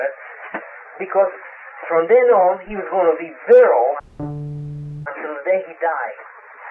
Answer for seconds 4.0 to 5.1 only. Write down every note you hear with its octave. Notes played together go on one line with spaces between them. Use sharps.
D3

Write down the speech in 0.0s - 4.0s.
it, because from then on he was going to be virile